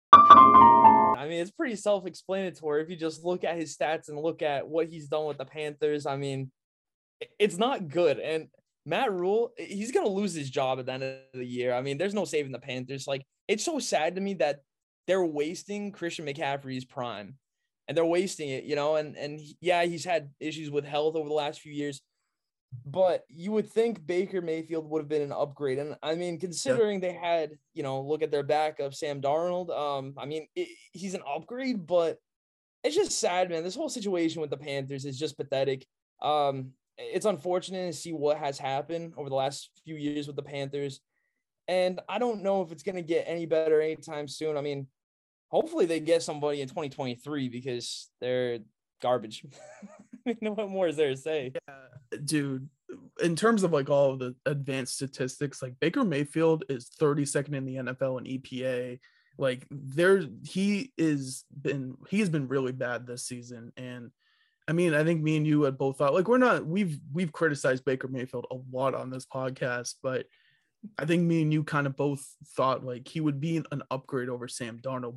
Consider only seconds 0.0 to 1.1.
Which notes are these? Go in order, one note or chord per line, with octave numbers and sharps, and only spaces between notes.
D6
D6
C6
C6
A#5
A5